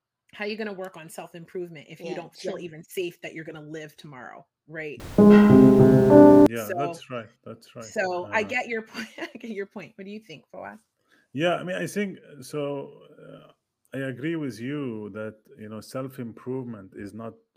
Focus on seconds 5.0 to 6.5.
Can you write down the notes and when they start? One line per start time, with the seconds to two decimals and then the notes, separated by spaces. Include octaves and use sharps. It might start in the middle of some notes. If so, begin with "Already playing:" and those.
5.18 G#3
5.49 C3
5.79 C3
6.10 D4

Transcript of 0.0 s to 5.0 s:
How are you going to work on self improvement if yeah, you don't feel sure. even safe that you're going to live tomorrow right?